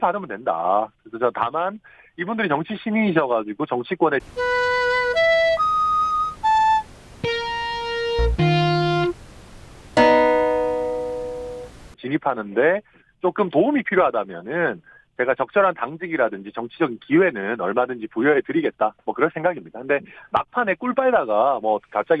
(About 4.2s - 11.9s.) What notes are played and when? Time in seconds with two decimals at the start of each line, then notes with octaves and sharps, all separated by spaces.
4.36 B4
5.14 E5
5.58 D#6
6.43 A5
7.25 A#4
8.19 A#1
8.39 D#3 F4
9.97 B3 D#4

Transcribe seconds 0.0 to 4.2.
받으면 된다. 그래서 저 다만 이분들이 정치 신인이셔 가지고 정치권에